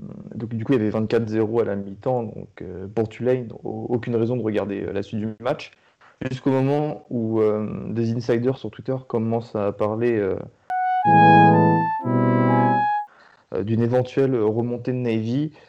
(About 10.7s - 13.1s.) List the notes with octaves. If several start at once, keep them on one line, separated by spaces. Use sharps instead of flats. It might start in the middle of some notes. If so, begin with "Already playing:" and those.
Already playing: F#5
A2 E3 G#3 B3 G#5
A5
B2 G3 C4 E4
G#5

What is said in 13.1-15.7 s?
d'une éventuelle remontée de Navy,